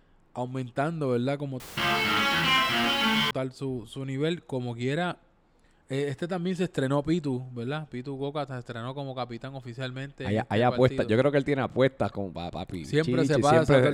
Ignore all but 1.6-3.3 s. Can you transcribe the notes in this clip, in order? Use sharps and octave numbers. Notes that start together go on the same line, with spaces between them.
C#2
A4
G#2
C#4
E2
C4
E5
A#2
C#4
A3
D3